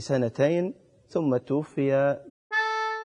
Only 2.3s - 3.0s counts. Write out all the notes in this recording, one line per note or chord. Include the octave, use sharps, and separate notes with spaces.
A4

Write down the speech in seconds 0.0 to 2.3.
سنتين ثم توفي